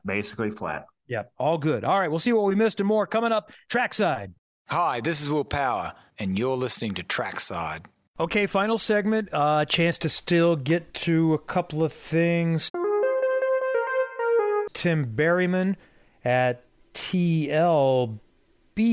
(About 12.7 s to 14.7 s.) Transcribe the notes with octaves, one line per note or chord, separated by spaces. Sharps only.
F4
G#4
C5
C5
C5
C5
A#4
C5
A#4
G#4